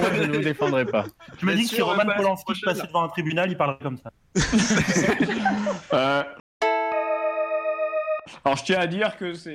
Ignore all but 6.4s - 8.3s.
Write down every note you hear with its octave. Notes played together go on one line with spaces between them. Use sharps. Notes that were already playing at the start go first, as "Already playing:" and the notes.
E4 A4
D#5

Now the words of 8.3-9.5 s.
alors je tiens à dire que c'est